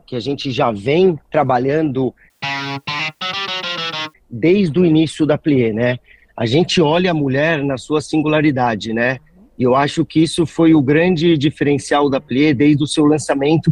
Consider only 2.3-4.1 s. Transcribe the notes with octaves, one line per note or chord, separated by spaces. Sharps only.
C#3
D3
D#3
F#3
G3
F#3
F3
E3
D#3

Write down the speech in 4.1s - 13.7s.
desde o início da Plié, né? A gente olha a mulher na sua singularidade, né? E eu acho que isso foi o grande diferencial da Plié desde o seu lançamento,